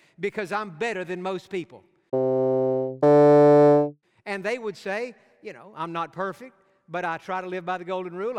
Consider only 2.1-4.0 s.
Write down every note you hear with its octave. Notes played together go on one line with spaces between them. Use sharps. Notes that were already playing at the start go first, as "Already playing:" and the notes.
C3
D3